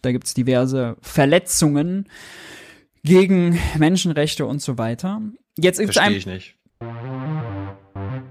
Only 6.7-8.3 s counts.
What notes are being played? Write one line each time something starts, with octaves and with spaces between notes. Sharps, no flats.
A#2
C3
D#3
A#2
G2
G2
C3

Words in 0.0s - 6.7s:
Da gibt's diverse Verletzungen gegen Menschenrechte und so weiter. Jetzt ist Verstehe ich nicht.